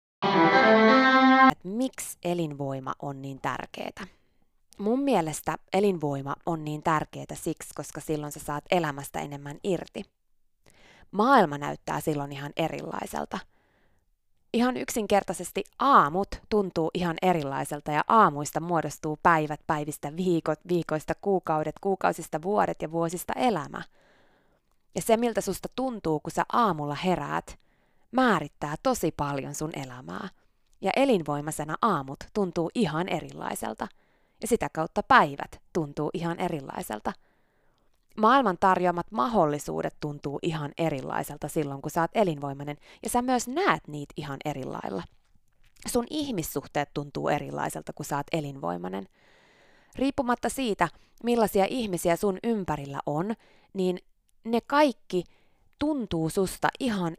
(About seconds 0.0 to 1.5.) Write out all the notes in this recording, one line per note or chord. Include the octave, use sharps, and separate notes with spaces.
G3
E3
G3
C4
A3
A3
C4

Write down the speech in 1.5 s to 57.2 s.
että miksi elinvoima on niin tärkeää. Mun mielestä elinvoima on niin tärkeää siksi, koska silloin sä saat elämästä enemmän irti. Maailma näyttää silloin ihan erilaiselta– ihan yksinkertaisesti aamut tuntuu ihan erilaiselta ja aamuista muodostuu päivät, päivistä viikot, viikoista kuukaudet, kuukausista vuodet ja vuosista elämä. Ja se, miltä susta tuntuu, kun sä aamulla heräät, määrittää tosi paljon sun elämää. Ja elinvoimaisena aamut tuntuu ihan erilaiselta. Ja sitä kautta päivät tuntuu ihan erilaiselta– maailman tarjoamat mahdollisuudet tuntuu ihan erilaiselta silloin, kun sä oot elinvoimainen, ja sä myös näet niitä ihan erilailla. Sun ihmissuhteet tuntuu erilaiselta, kun sä oot elinvoimainen. Riippumatta siitä, millaisia ihmisiä sun ympärillä on, niin ne kaikki tuntuu susta ihan